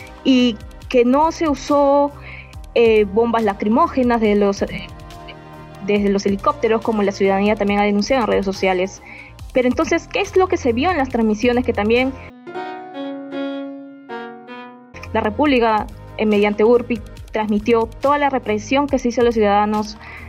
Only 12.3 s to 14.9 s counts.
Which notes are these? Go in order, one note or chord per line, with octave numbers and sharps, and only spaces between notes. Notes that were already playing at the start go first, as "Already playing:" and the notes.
Already playing: B3
F4
D#4 F#4
C#4
C#4 F4
A#3 F#4
B3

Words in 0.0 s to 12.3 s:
y que no se usó eh, bombas lacrimógenas de los, eh, desde los helicópteros, como la ciudadanía también ha denunciado en redes sociales. Pero entonces, ¿qué es lo que se vio en las transmisiones que también